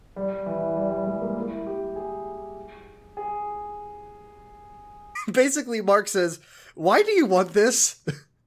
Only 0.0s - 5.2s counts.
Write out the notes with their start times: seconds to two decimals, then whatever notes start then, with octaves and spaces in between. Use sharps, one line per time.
0.16 G3
0.46 E3
0.76 G3
0.91 G3
1.07 G#3
1.21 A#3
1.36 E4
1.67 G4
1.96 G#4
3.17 G#4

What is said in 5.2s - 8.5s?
basically Mark says, why do you want this?